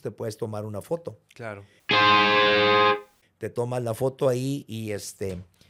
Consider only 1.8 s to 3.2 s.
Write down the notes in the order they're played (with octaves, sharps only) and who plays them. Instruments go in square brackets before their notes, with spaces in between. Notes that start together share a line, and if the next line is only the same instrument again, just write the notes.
[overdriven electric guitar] G#4 C5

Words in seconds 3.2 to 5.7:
Te tomas la foto ahí y este